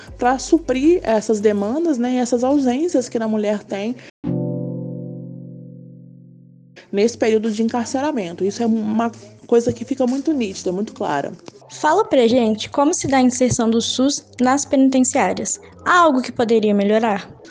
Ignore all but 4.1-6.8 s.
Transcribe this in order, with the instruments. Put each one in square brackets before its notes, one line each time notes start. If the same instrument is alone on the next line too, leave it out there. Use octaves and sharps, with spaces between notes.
[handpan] C3 F3 B3 D4